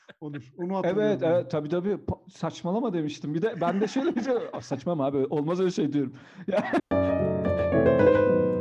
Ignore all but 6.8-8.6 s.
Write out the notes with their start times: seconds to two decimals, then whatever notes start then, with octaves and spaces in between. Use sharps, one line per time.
6.91 F#2 D5
7.09 D#5
7.18 C#3 F#3 A3
7.45 F2 D5
7.59 D5
7.72 C3 E3 A3 C4 C#5
7.86 C5
7.99 G#2 B4
8.07 C5
8.15 B4
8.27 D#3 F#3 B3